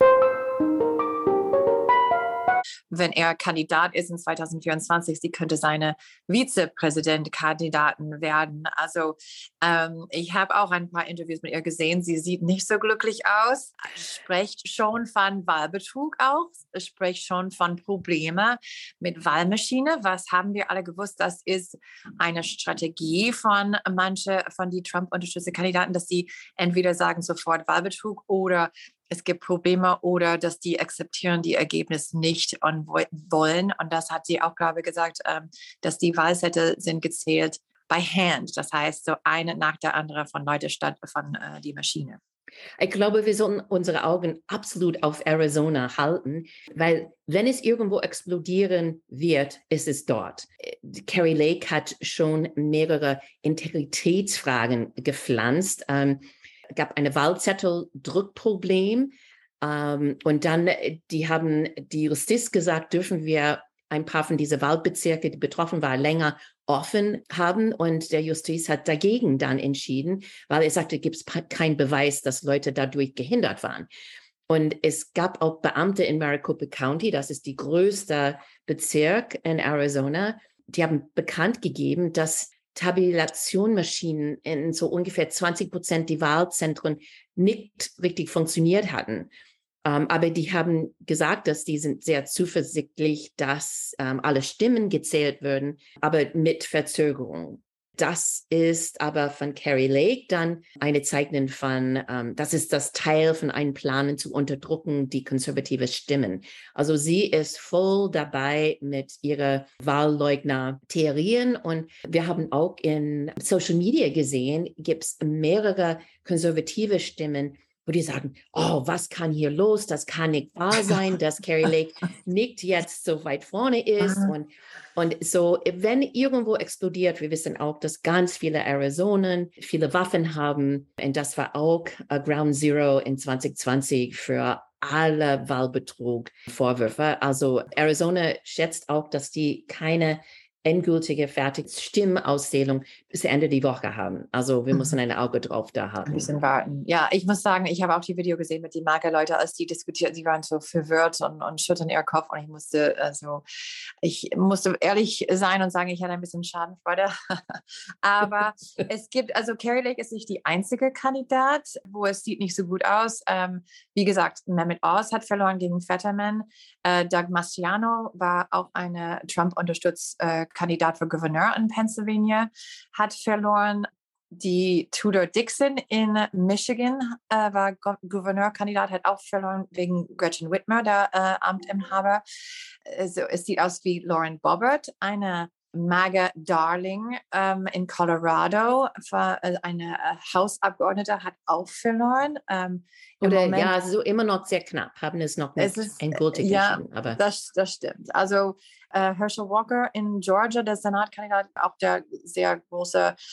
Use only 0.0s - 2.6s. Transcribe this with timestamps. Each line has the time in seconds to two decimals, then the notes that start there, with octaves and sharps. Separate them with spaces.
0.01 C5
0.22 E6
0.60 D#4
0.80 A#4
0.99 D6
1.27 G4
1.53 C#5
1.67 A#4
1.89 B5
2.11 F5
2.48 F#5